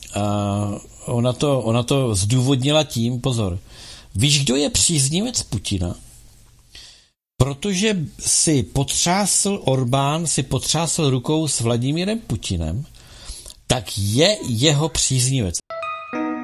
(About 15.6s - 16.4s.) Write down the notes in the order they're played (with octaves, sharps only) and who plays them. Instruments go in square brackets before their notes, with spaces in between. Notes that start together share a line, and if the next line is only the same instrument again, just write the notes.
[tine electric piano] E5
D#6
B3 D#4